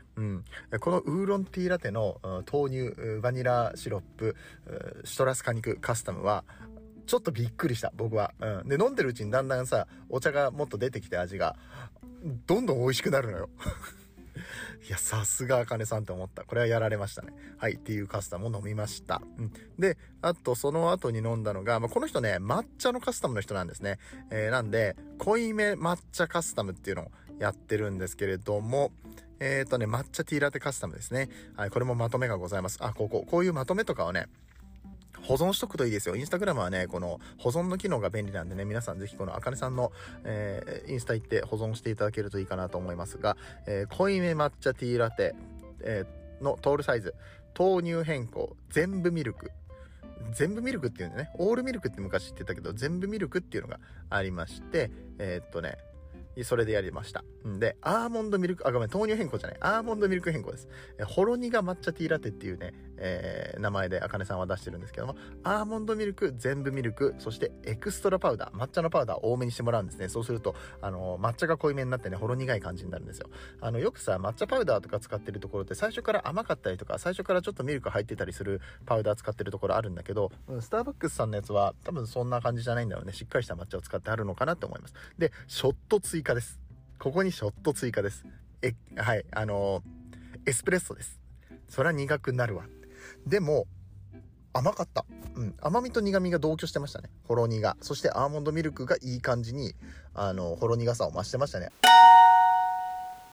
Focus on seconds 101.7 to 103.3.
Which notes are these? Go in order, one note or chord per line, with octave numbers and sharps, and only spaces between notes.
F#5 A#5